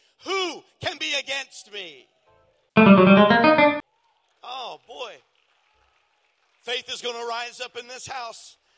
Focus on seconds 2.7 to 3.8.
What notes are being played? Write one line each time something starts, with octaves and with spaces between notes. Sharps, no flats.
A3
G3
F#3
G3
G#3
A#3
D#4
D4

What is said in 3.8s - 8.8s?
Oh, boy. Faith is going to rise up in this house.